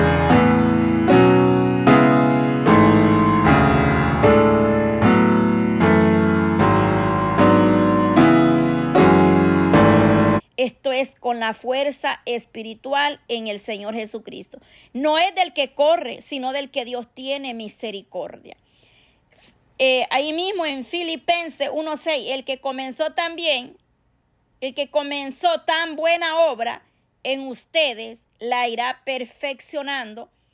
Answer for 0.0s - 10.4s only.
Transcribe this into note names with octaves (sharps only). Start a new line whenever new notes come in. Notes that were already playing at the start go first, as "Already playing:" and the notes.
Already playing: E1 E2 C#3 G#3 D4
A2 E3 B3
B2 F#3 C#4 F#4
C#3 G#3 B3 E4 G#4
A1 G#2 E3 A3
E1 D2 C#3
A2 G#3 D4 A4
A2 F#3 B3
F#2 E3 A3
G#1 G#2 F#3
G#2 F#3 B3 D4
C#3 E3 B3 E4
F#2 E3 G#3 C#4 F#4
G#1 G#2 E3 A3 D4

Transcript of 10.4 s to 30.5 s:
esto es con la fuerza espiritual en el Señor Jesucristo. No es del que corre, sino del que Dios tiene misericordia. Eh, ahí mismo en Filipenses 1.6, el que comenzó también, el que comenzó tan buena obra en ustedes, la irá perfeccionando